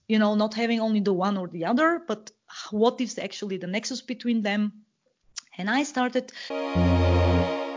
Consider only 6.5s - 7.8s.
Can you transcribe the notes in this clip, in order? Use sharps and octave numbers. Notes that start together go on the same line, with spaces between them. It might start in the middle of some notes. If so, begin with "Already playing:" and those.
Already playing: C#4 F4 A#4 D#5
F2